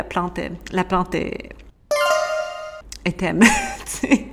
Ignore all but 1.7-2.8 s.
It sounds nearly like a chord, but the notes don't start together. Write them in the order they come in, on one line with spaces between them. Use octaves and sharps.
D5 C6 F6 F5 D#5